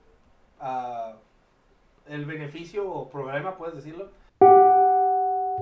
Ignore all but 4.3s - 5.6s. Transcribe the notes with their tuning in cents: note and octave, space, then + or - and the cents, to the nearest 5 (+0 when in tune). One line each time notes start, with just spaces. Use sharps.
G4 +0 F#5 +0